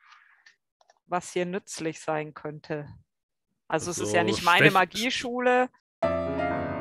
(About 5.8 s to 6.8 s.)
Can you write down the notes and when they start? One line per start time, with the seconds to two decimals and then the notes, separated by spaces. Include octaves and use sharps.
6.02 F2 D5 E5
6.26 C#3
6.38 D#5 F5
6.50 G1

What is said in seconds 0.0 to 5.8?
was hier nützlich sein könnte? Also es ist ja So nicht meine schwächt- Magieschule.